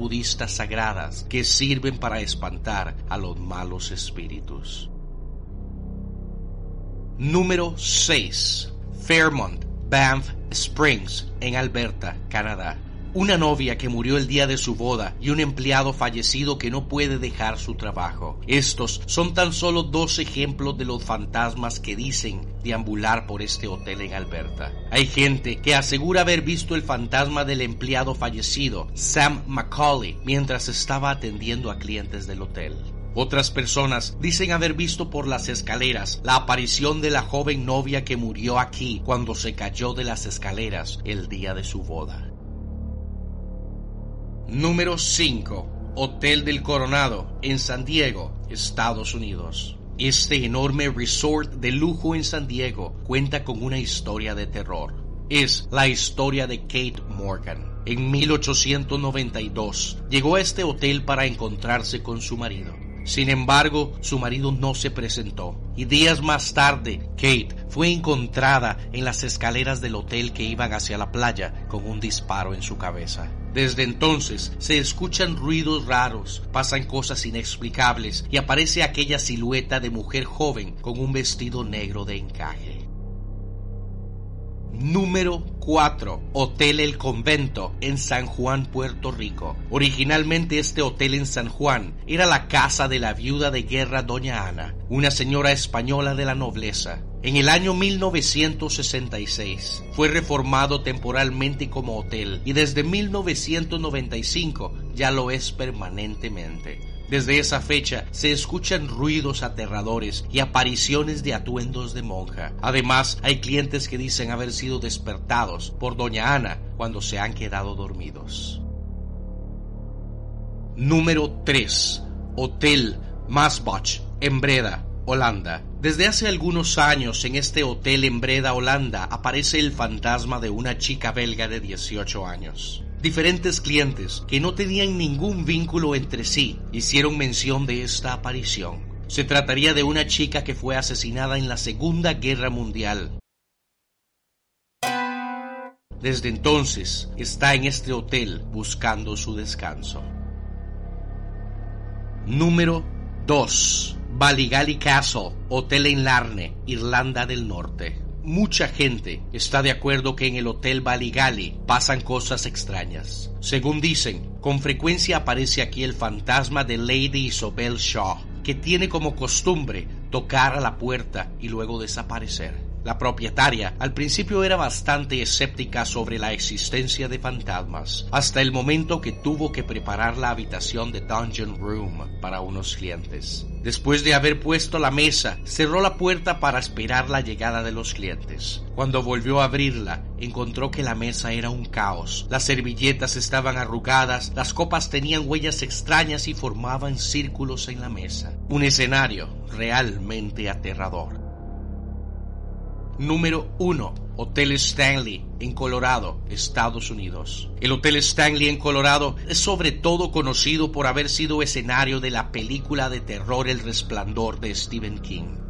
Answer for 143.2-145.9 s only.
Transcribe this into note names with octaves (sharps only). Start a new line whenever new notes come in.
B3 C4 B4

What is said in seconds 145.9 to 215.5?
Desde entonces está en este hotel buscando su descanso. Número 2. Baligali Castle, Hotel en Larne, Irlanda del Norte. Mucha gente está de acuerdo que en el Hotel Baligali pasan cosas extrañas. Según dicen, con frecuencia aparece aquí el fantasma de Lady Isobel Shaw, que tiene como costumbre tocar a la puerta y luego desaparecer. La propietaria al principio era bastante escéptica sobre la existencia de fantasmas, hasta el momento que tuvo que preparar la habitación de Dungeon Room para unos clientes. Después de haber puesto la mesa, cerró la puerta para esperar la llegada de los clientes. Cuando volvió a abrirla, encontró que la mesa era un caos. Las servilletas estaban arrugadas, las copas tenían huellas extrañas y formaban círculos en la mesa. Un escenario realmente aterrador. Número 1. Hotel Stanley en Colorado, Estados Unidos. El Hotel Stanley en Colorado es sobre todo conocido por haber sido escenario de la película de terror El Resplandor de Stephen King.